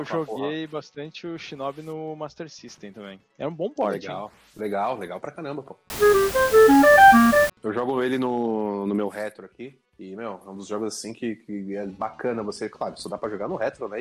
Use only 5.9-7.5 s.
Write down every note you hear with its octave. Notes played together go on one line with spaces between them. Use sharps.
G#4
G4
C5
A4
C#4
D5
G5
A#3
D5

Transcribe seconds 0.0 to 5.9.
eu aquela porra. joguei bastante o Shinobi no Master System também. Era um bom port, hein? Legal, legal, legal pra caramba, pô.